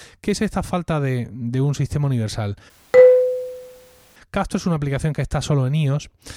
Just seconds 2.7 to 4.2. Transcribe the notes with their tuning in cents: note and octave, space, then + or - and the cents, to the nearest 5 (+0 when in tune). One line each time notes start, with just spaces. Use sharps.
B4 +40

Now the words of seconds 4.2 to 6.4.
Castro es una aplicación que está solo en iOS,